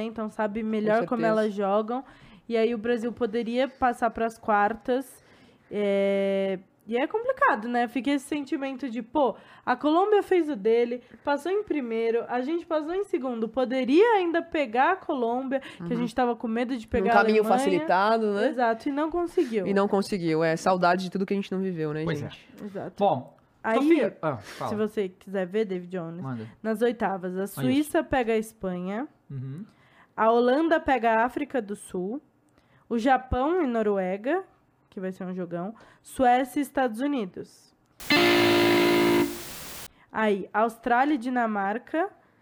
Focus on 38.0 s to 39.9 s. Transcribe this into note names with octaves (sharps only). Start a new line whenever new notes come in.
D4 F4